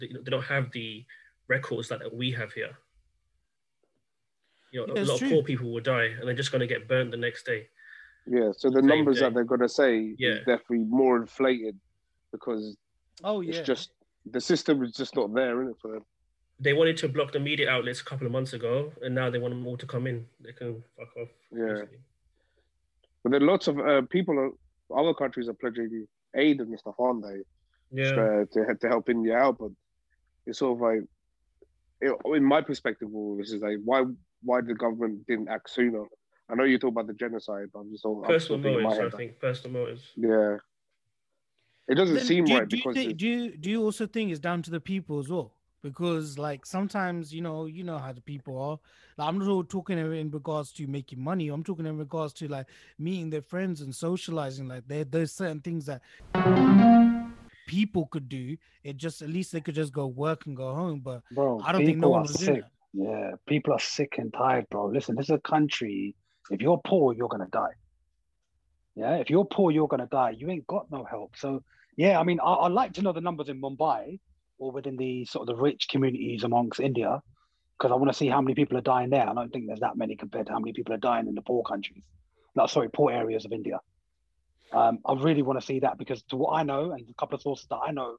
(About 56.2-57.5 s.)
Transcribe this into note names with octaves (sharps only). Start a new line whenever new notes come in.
F#3
B2
C4
G3
A#3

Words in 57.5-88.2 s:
people could do. It just at least they could just go work and go home. But Bro, I don't think no people one was doing sick. that. Yeah, people are sick and tired, bro. Listen, this is a country. If you're poor, you're gonna die. Yeah, if you're poor, you're gonna die. You ain't got no help. So yeah, I mean, I, I'd like to know the numbers in Mumbai or within the sort of the rich communities amongst India, because I want to see how many people are dying there. I don't think there's that many compared to how many people are dying in the poor countries. No, sorry, poor areas of India. Um, I really want to see that because to what I know and a couple of sources that I know